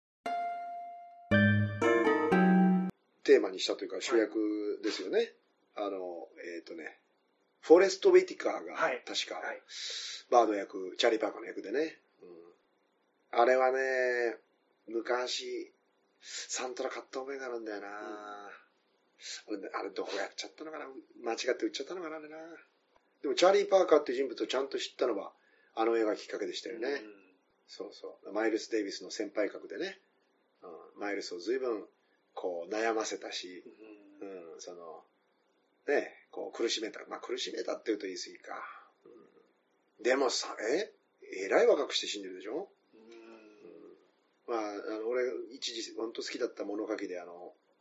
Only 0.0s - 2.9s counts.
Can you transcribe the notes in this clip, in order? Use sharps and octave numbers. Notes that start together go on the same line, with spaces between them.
F5
G#2 D5 G6
E4 F4 A#4 D5
D#4 A4
F#3 E4 G4